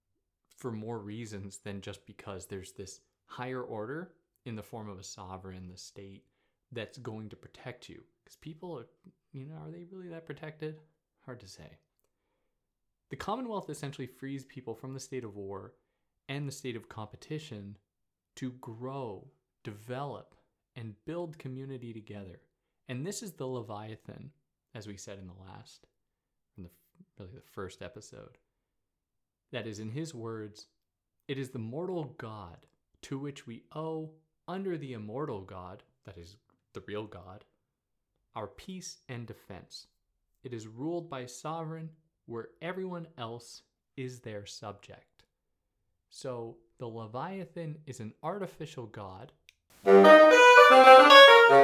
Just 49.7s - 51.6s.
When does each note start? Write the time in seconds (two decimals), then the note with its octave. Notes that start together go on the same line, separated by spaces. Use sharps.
49.85 G2
50.03 D#4
50.18 D#4
50.31 B4
50.57 D5
50.70 C4
50.83 C4
50.97 D4
51.09 C#5
51.27 A#4
51.49 C#3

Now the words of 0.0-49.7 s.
for more reasons than just because there's this higher order in the form of a sovereign, the state, that's going to protect you. Because people are, you know, are they really that protected? Hard to say. The Commonwealth essentially frees people from the state of war and the state of competition to grow, develop, and build community together. And this is the Leviathan, as we said in the last, in the really the first episode. That is, in his words, it is the mortal God to which we owe, under the immortal God, that is, the real God, our peace and defense. It is ruled by sovereign where everyone else is their subject. So the Leviathan is an artificial god.